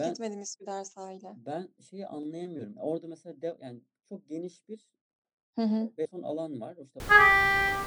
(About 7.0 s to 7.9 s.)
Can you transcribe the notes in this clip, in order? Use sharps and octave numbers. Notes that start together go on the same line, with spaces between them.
G#4
G4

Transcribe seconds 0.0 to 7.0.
ben gitmedim Üsküdar sahile. ben şeyi anlayamıyorum. Orada mesela de, yani çok geniş bir Hı hı. beton alan var. İşte